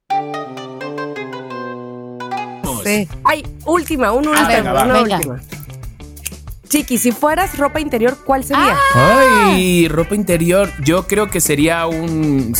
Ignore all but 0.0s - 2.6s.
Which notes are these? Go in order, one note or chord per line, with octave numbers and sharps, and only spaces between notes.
D3 G4
D#5
C3
D5
D3 C5
C5
C3 G#4
B4
B2 C5
B4
G4
G#4